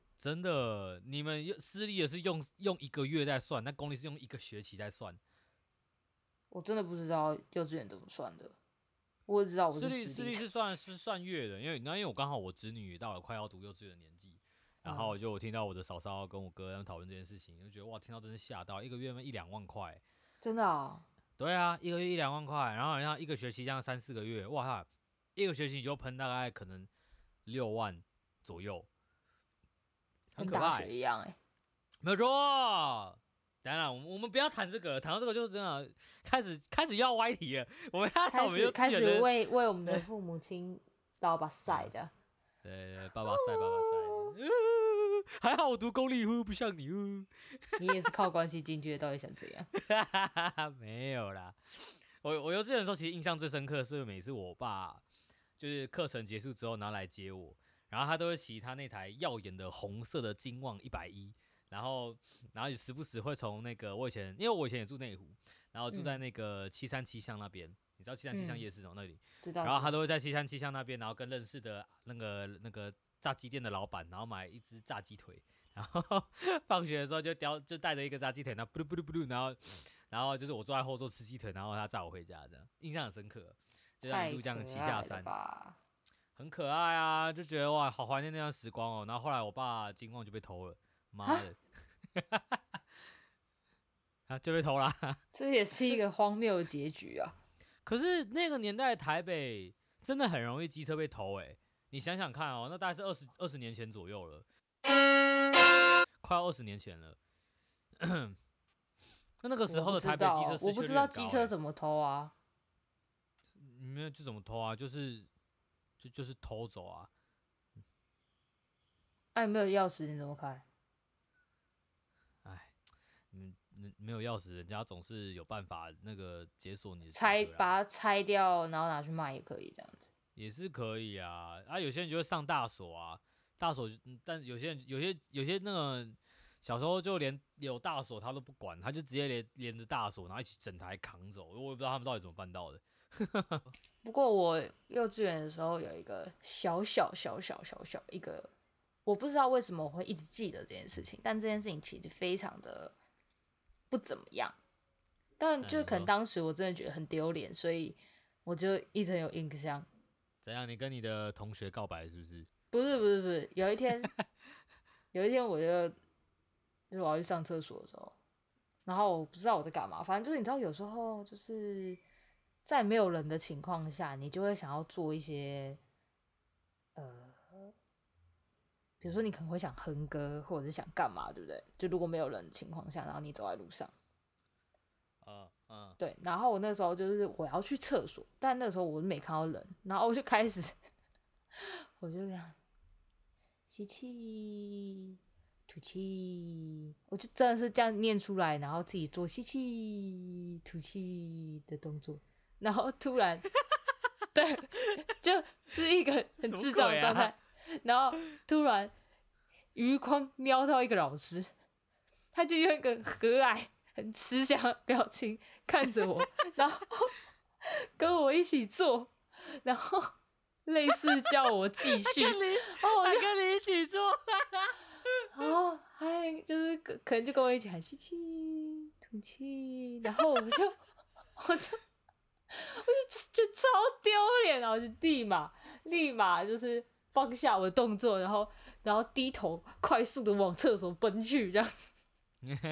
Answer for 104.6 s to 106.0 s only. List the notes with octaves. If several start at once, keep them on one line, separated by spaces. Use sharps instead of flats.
C#4
F4 C5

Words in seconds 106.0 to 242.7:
快要二十年前了。那那个时候的台北机车，我不知道机车怎么偷啊？没有就怎么偷啊？就是就就是偷走啊。哎，没有钥匙你怎么开？哎，嗯，没有钥匙，人家总是有办法那个解锁你的。拆，把它拆掉，然后拿去卖也可以，这样子。也是可以啊，啊，有些人就会上大锁啊，大锁，但有些人有些有些那个小时候就连有大锁他都不管，他就直接连连着大锁，然后一起整台扛走，我也不知道他们到底怎么办到的。不过我幼稚园的时候有一个小小小小小小一个。我不知道为什么我会一直记得这件事情，但这件事情其实非常的不怎么样。但就可能当时我真的觉得很丢脸，所以我就一直有印象。怎样？你跟你的同学告白是不是？不是不是不是，有一天，有一天我就就是我要去上厕所的时候，然后我不知道我在干嘛，反正就是你知道，有时候就是在没有人的情况下，你就会想要做一些呃。比如说，你可能会想哼歌，或者是想干嘛，对不对？就如果没有人的情况下，然后你走在路上，嗯嗯，对。然后我那时候就是我要去厕所，但那时候我没看到人，然后我就开始，我就这样吸气、吐气，我就真的是这样念出来，然后自己做吸气、吐气的动作，然后突然，对，就 是一个很智障的状态。然后突然余光瞄到一个老师，他就用一个和蔼、很慈祥的表情看着我，然后跟我一起做，然后类似叫我继续，哦，我跟你一起做，然后还就是可能就跟我一起喊吸气、吐气，然后我就我就我就就超丢脸，然后就立马立马就是。放下我的动作，然后，然后低头快速的往厕所奔去，这样。